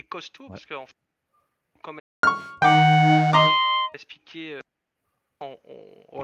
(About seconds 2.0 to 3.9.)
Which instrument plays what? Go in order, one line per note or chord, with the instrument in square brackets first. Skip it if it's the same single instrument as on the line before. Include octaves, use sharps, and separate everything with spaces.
[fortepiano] C#6 F6
[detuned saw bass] D#3 [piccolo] F#5 [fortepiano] G5 D6
[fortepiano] D#5 A#5 D6 [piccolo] C6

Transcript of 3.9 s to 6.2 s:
expliqué, euh, on... oh